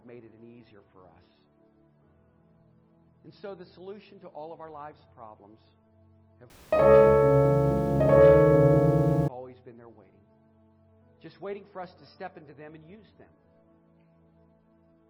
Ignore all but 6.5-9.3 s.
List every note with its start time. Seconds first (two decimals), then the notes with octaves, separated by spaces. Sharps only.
6.72 D#5
6.79 C#2 A4 C#5
7.01 C#2
7.22 C#3
7.44 E3
7.65 C#2
7.87 C#2
8.00 D#5
8.08 D#2 A4 C#5
8.31 D#2
8.52 C#3
8.73 E3